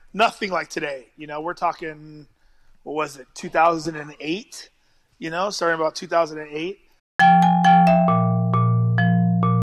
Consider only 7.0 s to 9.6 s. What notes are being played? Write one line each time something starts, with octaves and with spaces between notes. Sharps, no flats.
F3 G5
G#5
F3 G5
E5
A#2
A#2
F3
A#2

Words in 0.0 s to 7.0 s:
Nothing like today. You know, we're talking. What was it? 2008. You know, starting about 2008,